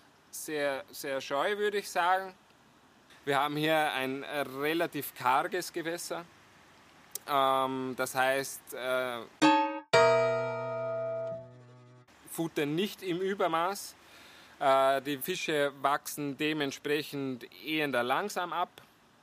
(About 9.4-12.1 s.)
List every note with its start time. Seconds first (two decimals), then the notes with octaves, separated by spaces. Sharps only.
9.42 D#4 C#5 A5
9.94 B2 A#4 E5 D#6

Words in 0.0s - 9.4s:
sehr, sehr scheu, würde ich sagen. Wir haben hier ein relativ karges Gewässer. Ähm, das heißt, äh,